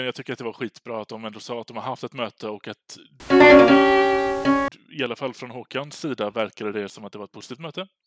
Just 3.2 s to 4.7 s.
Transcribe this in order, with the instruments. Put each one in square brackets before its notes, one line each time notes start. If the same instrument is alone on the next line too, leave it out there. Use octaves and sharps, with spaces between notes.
[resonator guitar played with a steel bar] C#4 [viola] F#4
[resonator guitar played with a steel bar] D4
C#4
A#3
[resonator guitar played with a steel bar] C#4 [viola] G4
[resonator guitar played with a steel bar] C#4